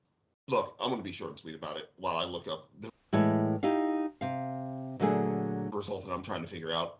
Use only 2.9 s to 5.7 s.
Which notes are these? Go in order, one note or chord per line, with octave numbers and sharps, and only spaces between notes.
A2 E3 G#3 E4 C#5 A5
D#4 E4 G4 F5
C3 F5
A#2 D3 F#3 A3 G#4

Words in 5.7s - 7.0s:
result that I'm trying to figure out.